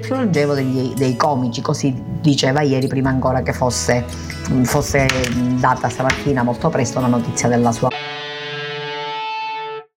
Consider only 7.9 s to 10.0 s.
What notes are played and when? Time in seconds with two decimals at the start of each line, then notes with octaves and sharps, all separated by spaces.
7.91 A4 F#5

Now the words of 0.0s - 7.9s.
più longevo degli, dei comici, così diceva ieri prima ancora che fosse, fosse data stamattina molto presto la notizia della sua